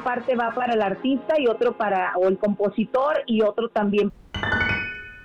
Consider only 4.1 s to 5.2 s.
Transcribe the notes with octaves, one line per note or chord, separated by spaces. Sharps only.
F#7
A6
F#6
C#7
D#7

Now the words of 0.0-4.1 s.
parte va para el artista y otro para, o el compositor y otro también